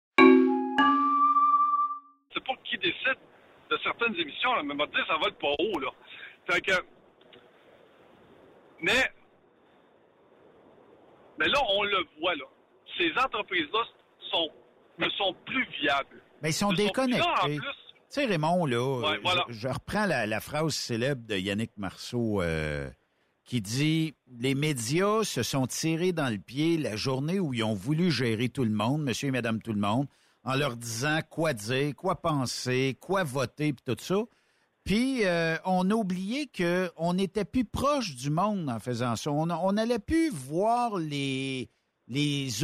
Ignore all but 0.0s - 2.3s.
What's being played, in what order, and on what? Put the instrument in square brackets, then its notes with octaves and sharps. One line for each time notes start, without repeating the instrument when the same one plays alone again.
[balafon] C4 E4 F#4
[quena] G#5
[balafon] C#4 [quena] D6